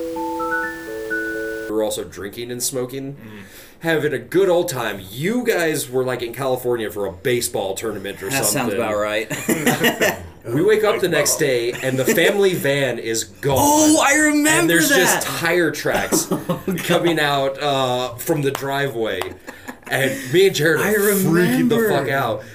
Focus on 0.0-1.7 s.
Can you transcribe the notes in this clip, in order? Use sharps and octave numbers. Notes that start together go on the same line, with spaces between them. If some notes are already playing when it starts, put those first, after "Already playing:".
Already playing: E4 B4
E4 A5
B4 E6
F#6
E4 A6
A4 C#5
E4 F#6
A4 C#5